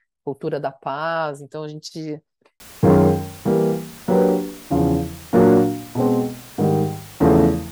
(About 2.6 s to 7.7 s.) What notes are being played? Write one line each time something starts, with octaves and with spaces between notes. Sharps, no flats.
F#2 D#3 G#3 C#4 F4
E3 G3 A#3
F#3 A#3 D4 G4 B4
E2 C#3 F3
A#2 F#3 A#3 D4 F#4
B2 G#3 C4
G#2 D#3 G3
E2 C#3 F3 A3